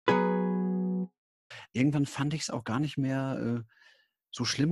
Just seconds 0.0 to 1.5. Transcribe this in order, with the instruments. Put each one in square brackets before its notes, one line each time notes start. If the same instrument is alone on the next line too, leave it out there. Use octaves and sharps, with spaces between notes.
[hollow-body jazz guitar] F#3 B3 G#4 B4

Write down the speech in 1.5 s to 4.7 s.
irgendwann fand ich es auch gar nicht mehr äh, so schlimm.